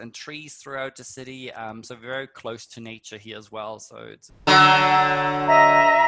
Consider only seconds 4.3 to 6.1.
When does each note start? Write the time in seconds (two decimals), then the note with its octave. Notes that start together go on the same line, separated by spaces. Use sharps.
4.47 D3 F#3
5.48 D#5 E5 A#5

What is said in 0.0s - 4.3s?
and trees throughout the city. Um, so very close to nature here as well. So it's